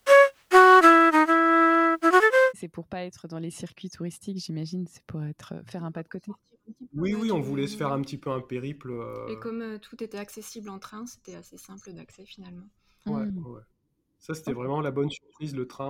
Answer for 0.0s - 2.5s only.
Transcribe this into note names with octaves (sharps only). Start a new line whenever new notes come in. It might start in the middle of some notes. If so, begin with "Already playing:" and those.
C#5
F#4
E4
D#4
E4
E4
F#4
A4
C5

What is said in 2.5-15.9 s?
C'est pour pas être dans les circuits touristiques, j'imagine. C'est pour être faire un pas de côté. Oui, oui, on voulait se faire un petit peu un périple. Euh, et comme euh, tout était accessible en train, c'était assez simple d'accès finalement. Ouais, mmh. ouais. Ça, c'était vraiment la bonne surprise, le train.